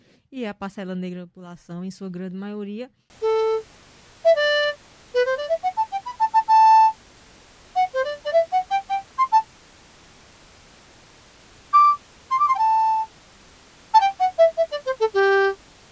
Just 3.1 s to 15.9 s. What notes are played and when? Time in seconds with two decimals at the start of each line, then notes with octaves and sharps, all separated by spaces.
3.21 A4
4.24 E5
4.35 D5
5.14 B4
5.25 C5
5.37 D5
5.49 E5
5.63 F#5
5.77 A5
5.91 G5
6.05 B5
6.19 A5
6.33 A5
6.48 A5
7.75 F#5
7.93 C5
8.04 D5
8.24 D5
8.33 E5
8.52 F#5
8.70 G5
8.89 G5
9.18 C6
9.32 A5
11.73 D6
12.30 C6
12.39 D6
12.48 C6
12.54 G5
12.58 A5
13.93 A5
14.00 G5
14.19 F#5
14.38 E5
14.57 E5
14.71 D5
14.85 C5
15.00 A4
15.13 G4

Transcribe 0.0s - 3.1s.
e a parcela negra da população, em sua grande maioria,